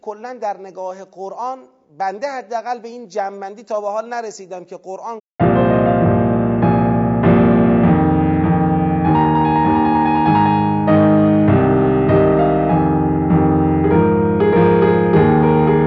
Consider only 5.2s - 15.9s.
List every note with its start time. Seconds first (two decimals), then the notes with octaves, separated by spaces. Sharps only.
5.40 C2 A#2 F3 F5
5.55 C5
5.70 D#5
5.86 F5
6.01 C2 A#2 F3
6.62 C2 A#2 F3 G#5
7.23 C2 A#2 F3
7.83 F2 D#3
8.44 F2 D#3
9.05 D#2 D#3 G#5
9.15 A#5
9.25 G#5
9.35 A#5
9.45 G#5
9.56 A#5
9.65 D#2 D#3 G#5
9.75 A#5
9.85 G#5
9.95 A#5
10.06 G#5
10.15 A#5
10.26 G#2 D#3 G#5
10.35 A#5
10.45 G#5
10.87 G#2 D#3 D#5
11.48 C2 C3 D#3
12.09 C2 C3 D#3 D#5
12.39 F5
12.69 F2 C3 D#3 G#5
13.30 F2 C3 D#3
13.84 G#4
13.91 G#2 F3 A#4
14.40 G#4
14.52 G#2 F3 A#4
14.82 G#4
15.13 D#2 D#3 G#4
15.43 A#4
15.67 G#4